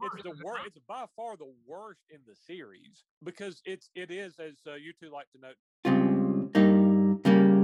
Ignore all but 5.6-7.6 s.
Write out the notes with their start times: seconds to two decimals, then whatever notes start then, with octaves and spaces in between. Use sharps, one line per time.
5.85 C#2 C#3 G3 C4 F4
6.55 G2 G3 A#3 D#4
7.25 C#3 G3 A#3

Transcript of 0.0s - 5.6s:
the worst. the at the worst. time. It's by far the worst in the series because it's it is as uh, you two like to note